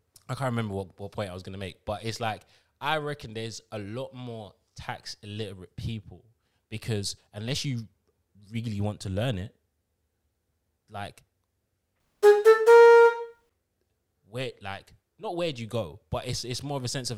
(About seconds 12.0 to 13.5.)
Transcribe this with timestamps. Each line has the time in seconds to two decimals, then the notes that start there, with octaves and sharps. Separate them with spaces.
12.23 G#4
12.45 A4
12.67 A#4